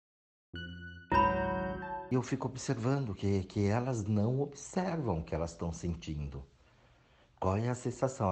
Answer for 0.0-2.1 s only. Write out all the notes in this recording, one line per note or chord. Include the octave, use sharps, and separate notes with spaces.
F2 F#6
G#1 C#2 F#3 E4 B5 G6
A5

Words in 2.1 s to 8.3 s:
eu fico observando que, que elas não observam o que elas estão sentindo. Qual é a sensação?